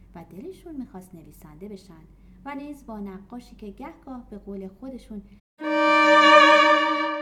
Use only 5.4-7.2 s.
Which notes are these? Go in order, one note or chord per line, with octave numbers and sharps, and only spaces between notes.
D#4 D5